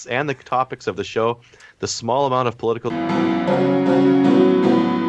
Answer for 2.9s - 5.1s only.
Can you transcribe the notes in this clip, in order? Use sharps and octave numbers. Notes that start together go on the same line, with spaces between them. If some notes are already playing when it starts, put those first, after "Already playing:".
Already playing: G#1 F#2 E3 B3
G#1 F#2 E3 B3
C#3 F#3 C#4 F#4
C#3 F#3 C#4 F#4
A2 F#3 B3 F#4
A2 F#3 B3 F#4